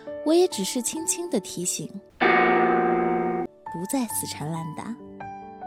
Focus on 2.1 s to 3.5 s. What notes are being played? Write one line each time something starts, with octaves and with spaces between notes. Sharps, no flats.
B2 F3 A#3 F#4 G4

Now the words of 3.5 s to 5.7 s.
不再死缠烂打。